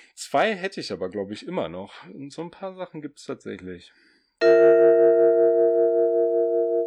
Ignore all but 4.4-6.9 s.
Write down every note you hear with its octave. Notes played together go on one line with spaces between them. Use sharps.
F4 A#4 E5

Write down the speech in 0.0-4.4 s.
zwei hätte ich aber, glaube ich, immer noch. Und so ein paar Sachen gibt es tatsächlich.